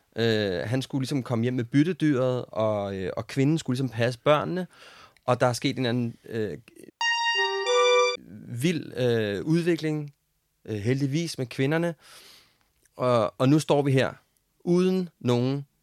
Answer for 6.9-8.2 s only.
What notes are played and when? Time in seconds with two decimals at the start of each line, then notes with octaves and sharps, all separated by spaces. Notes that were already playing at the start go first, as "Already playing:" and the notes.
7.01 A#5
7.36 G4
7.66 B4 D6